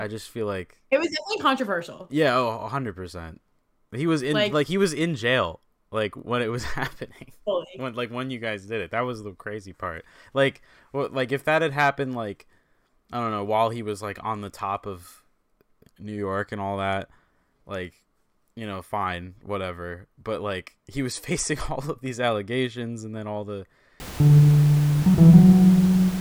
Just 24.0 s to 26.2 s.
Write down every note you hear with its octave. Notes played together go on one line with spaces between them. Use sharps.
D3
F#3
E3
F#3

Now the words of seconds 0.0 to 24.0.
I just feel like it was definitely controversial. yeah, oh, 100%. He was in like, Like- he was in jail like when it was happening. When like when you guys did it. That was the crazy part. Like well, like if that had happened like I don't know, while he was like on the top of New York and all that, like you know, fine, whatever. But like he was facing all of these allegations and then all the